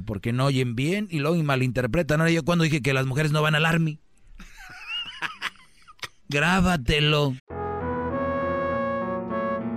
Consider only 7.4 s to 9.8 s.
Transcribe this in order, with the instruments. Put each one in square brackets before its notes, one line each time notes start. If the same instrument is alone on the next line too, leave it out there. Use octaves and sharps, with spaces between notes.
[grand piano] F1 [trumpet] G#4
[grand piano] E2 [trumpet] B4
[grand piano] C3 [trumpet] C#5
[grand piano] F3
A#2
F#3
[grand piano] A3 [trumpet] C#5
[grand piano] A#2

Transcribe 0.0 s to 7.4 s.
porque no oyen bien y luego malinterpretan. Ahora yo cuando dije que las mujeres no van al army. Grábatelo.